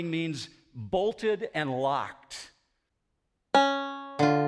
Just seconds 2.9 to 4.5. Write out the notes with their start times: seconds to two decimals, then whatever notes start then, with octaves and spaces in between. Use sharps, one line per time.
3.55 C#4
4.19 D3 F4